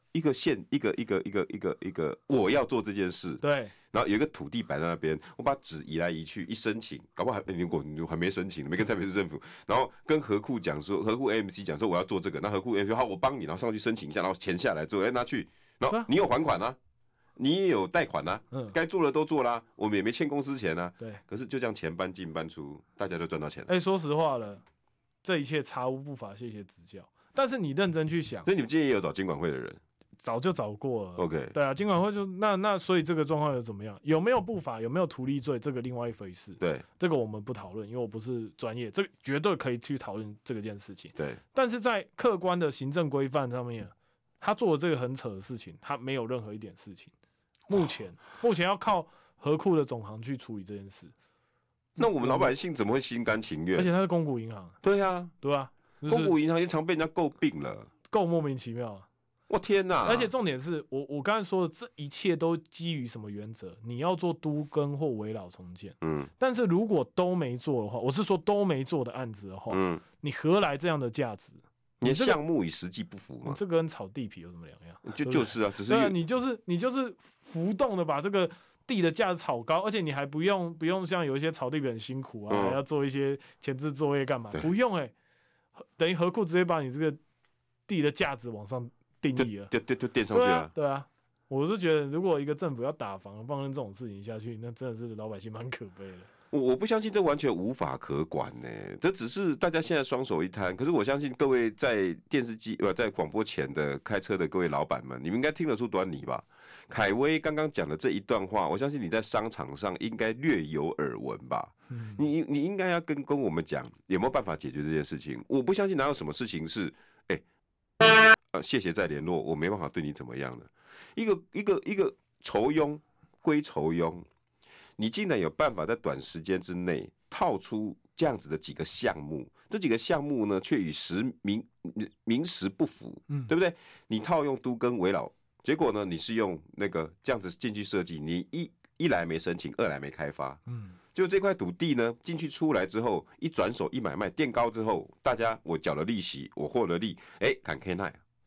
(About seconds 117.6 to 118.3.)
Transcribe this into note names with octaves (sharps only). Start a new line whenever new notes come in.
A3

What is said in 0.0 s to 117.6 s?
一一个县，一个一个一个一个一个，我要做这件事，对，然后有一个土地摆在那边，我把纸移来移去，一申请，搞不好还如果你还没申请，没跟台北市政府，然后跟合库讲说，合库 AMC 讲说我要做这个，那合库 AMC 说好，我帮你，然后上去申请一下，然后钱下来之后，哎，拿去，然后你有还款啊，你也有贷款啊，嗯，该做的都做啦，我们也没欠公司钱啊，对，可是就这样钱搬进搬出，大家都赚到钱。哎，说实话了，这一切查无不法，谢谢指教。但是你认真去想，所以你们今天也有找监管会的人。早就找过了，OK，对啊，金管会就那那，所以这个状况又怎么样？有没有不法？有没有图利罪？这个另外一回事。对，这个我们不讨论，因为我不是专业，这个绝对可以去讨论这个件事情。对，但是在客观的行政规范上面，他做的这个很扯的事情，他没有任何一点事情。目前，目前要靠河库的总行去处理这件事。那我们老百姓怎么会心甘情愿？而且他是公股银行。对啊，对啊，公股银行也常被人家诟病了，够莫名其妙啊。我天哪！而且重点是我我刚才说的这一切都基于什么原则？你要做都更或围老重建，嗯，但是如果都没做的话，我是说都没做的案子的话，嗯，你何来这样的价值？你的项目与实际不符吗？这个跟炒地皮有什么两样？就就是啊，只是对，你就是你就是浮动的把这个地的价值炒高，而且你还不用不用像有一些炒地皮很辛苦啊，还要做一些前置作业干嘛？不用哎，等于何库直接把你这个地的价值往上。定义了，就就就垫上去了。啊。对啊，我是觉得，如果一个政府要打房放任这种事情下去，那真的是老百姓蛮可悲的。我我不相信这完全无法可管呢，这只是大家现在双手一摊。可是我相信各位在电视机呃在广播前的开车的各位老板们，你们应该听得出端倪吧？凯威刚刚讲的这一段话，我相信你在商场上应该略有耳闻吧？嗯，你你应该要跟跟我们讲有没有办法解决这件事情？我不相信哪有什么事情是哎。欸